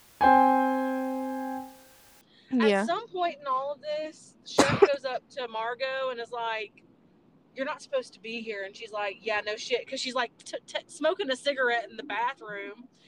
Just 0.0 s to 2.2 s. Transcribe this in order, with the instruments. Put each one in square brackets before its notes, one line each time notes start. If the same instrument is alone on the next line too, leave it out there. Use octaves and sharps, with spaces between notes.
[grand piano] C4 C5 G5 G#5